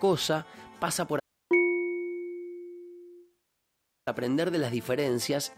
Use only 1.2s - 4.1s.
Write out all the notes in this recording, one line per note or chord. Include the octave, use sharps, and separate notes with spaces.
F4 C#7